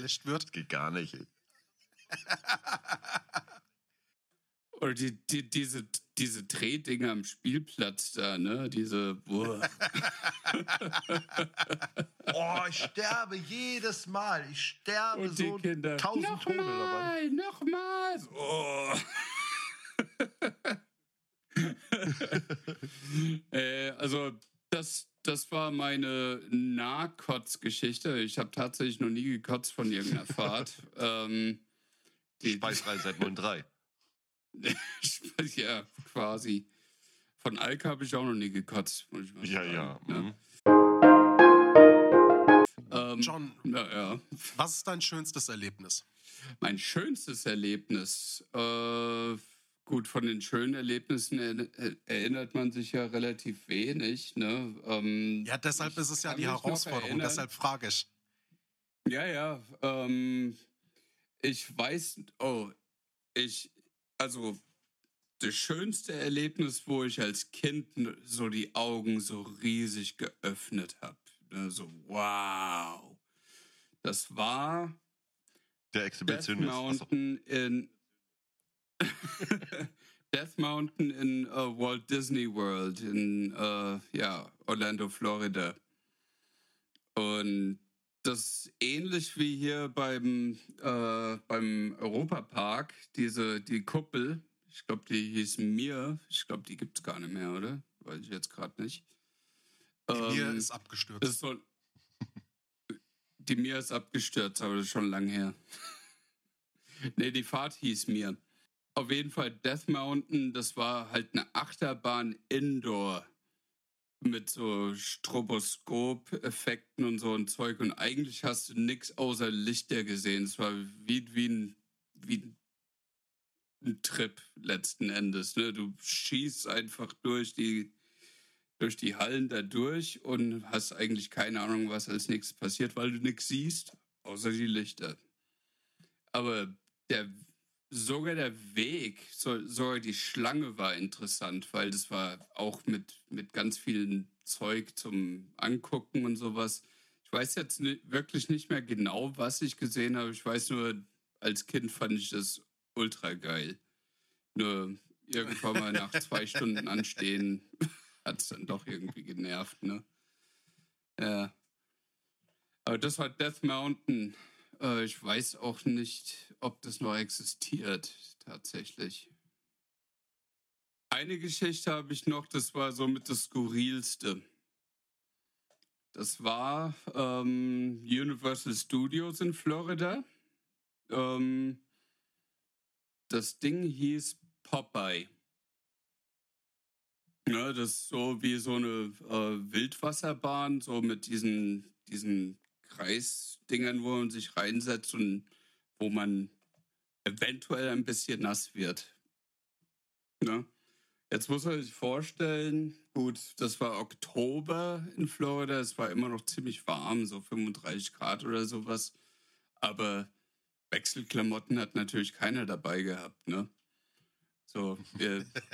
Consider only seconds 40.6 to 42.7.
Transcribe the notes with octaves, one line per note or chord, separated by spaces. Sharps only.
D#4 G#4 C5
D#4 C5 F5
F4 C5 G#5
D#4 A#4 D#5
F4 G#4 C5
F5
D#4 G#4 C5 G#5